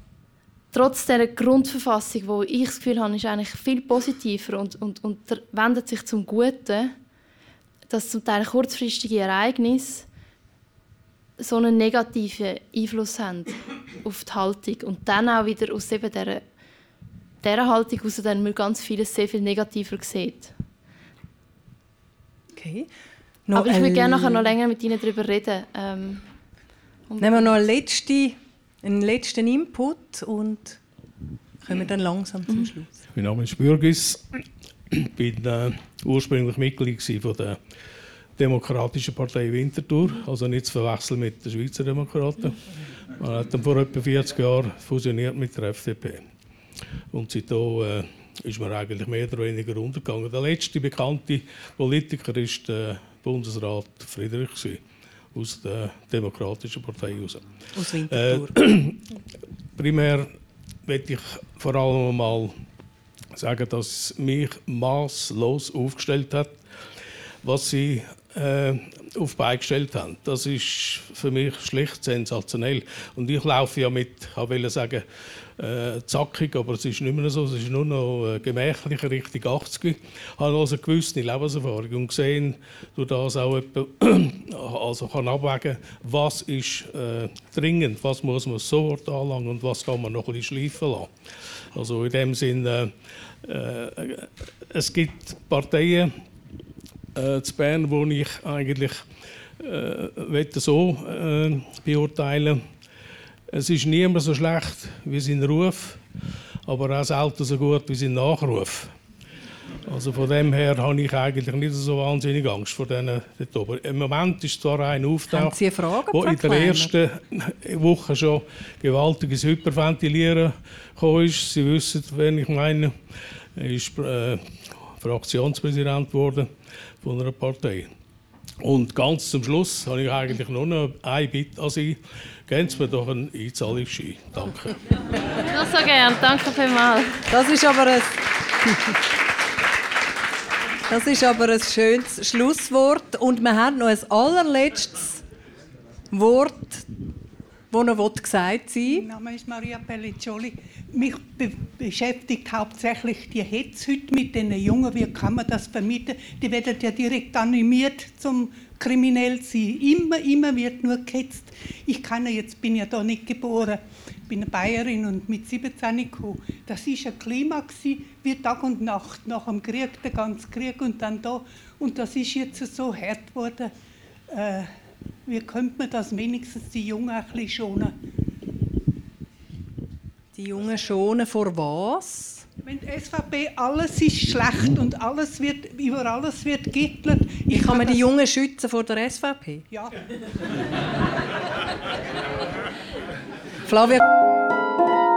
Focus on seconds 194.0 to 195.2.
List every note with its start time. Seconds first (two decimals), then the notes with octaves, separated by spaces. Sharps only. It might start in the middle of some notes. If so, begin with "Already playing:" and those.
Already playing: C4 D4 F5
194.21 G#3
194.50 A3 B5
194.78 F4
194.87 B5
194.93 A#5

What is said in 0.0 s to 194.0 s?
trotz dieser Grundverfassung, wo ich das Gefühl habe, ist eigentlich viel positiver und, und, und wendet sich zum Guten, dass zum Teil kurzfristige Ereignisse so einen negativen Einfluss haben auf die Haltung und dann auch wieder aus eben dieser, dieser Haltung heraus dann man ganz vieles sehr viel negativer sieht. Okay. Noch Aber ich würde gerne nachher noch länger mit Ihnen darüber reden. Ähm, Nehmen wir noch eine letzte einen letzten Input und kommen dann langsam zum Schluss. Mein Name ist Bürgis. Ich bin äh, ursprünglich Mitglied von der Demokratischen Partei Winterthur, also nicht zu verwechseln mit den Schweizer Demokraten. Man hat dann vor etwa 40 Jahren fusioniert mit der FDP. Und seitdem äh, ist man eigentlich mehr oder weniger untergegangen. Der letzte bekannte Politiker ist der Bundesrat Friedrich. Gewesen aus der Demokratischen Partei heraus. Aus Winterthur. Äh, primär möchte ich vor allem mal sagen, dass es mich maßlos aufgestellt hat, was sie äh, auf beigestellt haben. Das ist für mich schlicht sensationell. Und ich laufe ja mit, ich wollte sagen, äh, zackig, aber es ist nicht mehr so, es ist nur noch äh, gemächlicher Richtung 80. Ich habe also eine gewisse Lebenserfahrung und gesehen, durch das auch etwa, also kann abwägen, was ist äh, dringend, was muss man sofort anlangen und was kann man noch ein bisschen schleifen lassen. Also in dem Sinne, äh, äh, es gibt Parteien äh, zu Bern, wo ich eigentlich äh, so äh, beurteilen es ist niemand so schlecht wie sein Ruf, aber auch selten so gut wie sein Nachruf. Also von dem her habe ich eigentlich nicht so wahnsinnig Angst vor denen dort oben. Im Moment ist zwar ein Auftauch, der in der ersten Woche schon gewaltiges Hyperventilieren gekommen ist. Sie wissen, wenn ich meine, er ist äh, Fraktionspräsident geworden von einer Partei. Und ganz zum Schluss habe ich eigentlich nur noch ein Bitte an Sie. Geben Sie mir doch einen Einzahlungsschein. Danke. Nur so gern. Danke vielmals. Das ist aber ein... Das ist aber ein schönes Schlusswort. Und wir haben noch ein allerletztes Wort, das noch gesagt sein Mein Name ist Maria Pelliccioli. Mich be beschäftigt hauptsächlich die Hetze heute mit den Jungen. Wie kann man das vermieten? Die werden ja direkt animiert zum kriminell sein. Immer, immer wird nur gehetzt. Ich kann ja, jetzt bin ja da nicht geboren, bin eine Bayerin und mit 17 gekommen. Das war ein Klima gewesen, wie Tag und Nacht nach dem Krieg, der ganze Krieg und dann da. Und das ist jetzt so hart geworden. Äh, wie könnte man das wenigstens die Jungen ein bisschen schonen? Die Jungen schonen vor was? Wenn die SVP alles ist schlecht und alles wird, über alles wird gittelt. Wie kann man die Jungen schützen vor der SVP? Ja. Flavia